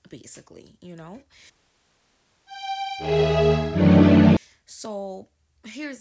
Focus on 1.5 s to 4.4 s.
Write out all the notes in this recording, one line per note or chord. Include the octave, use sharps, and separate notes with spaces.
G5
D#2 G#4 E5
F#2 D#3 E3 F#3 A3 D4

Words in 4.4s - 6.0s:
So here's